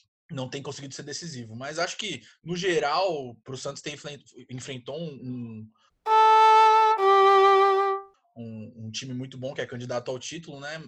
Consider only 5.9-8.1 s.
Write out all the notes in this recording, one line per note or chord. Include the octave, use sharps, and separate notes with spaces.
A4
G4